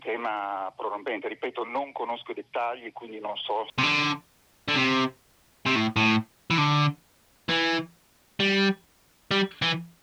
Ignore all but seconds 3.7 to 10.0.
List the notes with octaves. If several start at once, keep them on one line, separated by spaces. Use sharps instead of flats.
C3
D3
D3
C3
C3
A2
A2
E3
D3
E3
G3
G3
E3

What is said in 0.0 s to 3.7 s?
tema prorompente. Ripeto, non conosco i dettagli, quindi non so